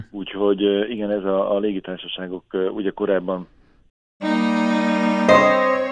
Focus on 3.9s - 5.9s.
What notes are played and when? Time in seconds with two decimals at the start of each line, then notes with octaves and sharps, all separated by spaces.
4.22 G3 A#3 D#4
5.29 C4 C5 C#5 D#5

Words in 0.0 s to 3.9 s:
Úgyhogy igen, ez a, a légitársaságok ugye korábban